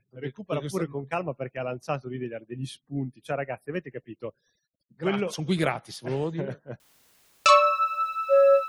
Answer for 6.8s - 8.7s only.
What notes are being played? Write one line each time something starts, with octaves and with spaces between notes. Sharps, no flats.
D5 C#6 E6
C#5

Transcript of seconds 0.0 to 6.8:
Recupera pure con calma perché ha lanciato lì degli, degli spunti. Cioè ragazzi, avete capito? Quello... Sono qui gratis, volevo dire.